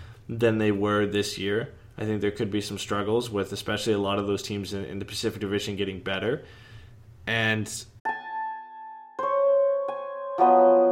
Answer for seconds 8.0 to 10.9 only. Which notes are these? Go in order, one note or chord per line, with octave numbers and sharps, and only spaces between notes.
G#5 A5
C5 C#5
G#5
F3 F#3 B3 D#5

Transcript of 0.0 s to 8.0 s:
than they were this year. I think there could be some struggles with, especially a lot of those teams in, in the Pacific Division getting better. And